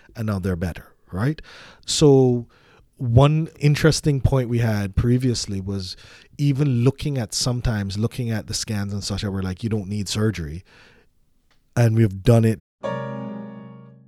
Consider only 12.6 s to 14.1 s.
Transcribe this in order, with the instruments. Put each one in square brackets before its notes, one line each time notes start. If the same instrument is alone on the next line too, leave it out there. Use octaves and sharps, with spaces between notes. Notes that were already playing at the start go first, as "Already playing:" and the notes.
[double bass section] C3 F#3 G#3 [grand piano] A#4 C#5 D5